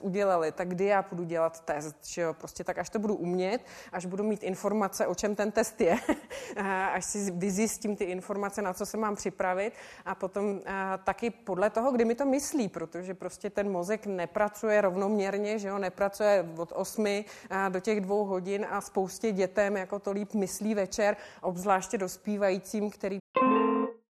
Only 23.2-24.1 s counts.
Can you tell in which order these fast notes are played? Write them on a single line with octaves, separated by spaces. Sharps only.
C5 C4 A3 A4 A#4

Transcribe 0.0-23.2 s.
udělali. Tak kdy já budu dělat test, že jo? Prostě tak až to budu umět, až budu mít informace, o čem ten test je, až si vyzjistím ty informace, na co se mám připravit a potom a, taky podle toho, kdy mi to myslí, protože prostě ten mozek nepracuje rovnoměrně, že jo, nepracuje od 8 do těch dvou hodin a spoustě dětem jako to líp myslí večer, obzvláště dospívajícím, který